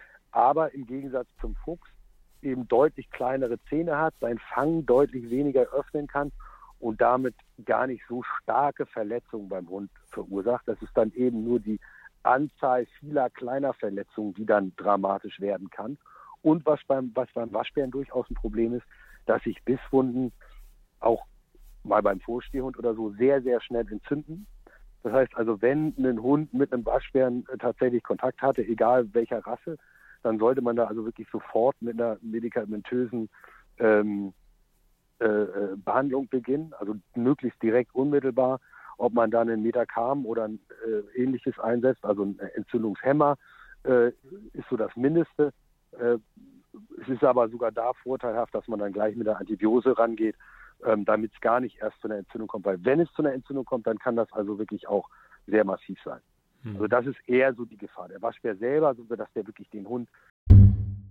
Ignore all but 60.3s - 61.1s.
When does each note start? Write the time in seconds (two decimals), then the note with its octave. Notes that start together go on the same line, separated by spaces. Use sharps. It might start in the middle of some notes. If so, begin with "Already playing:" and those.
60.50 G2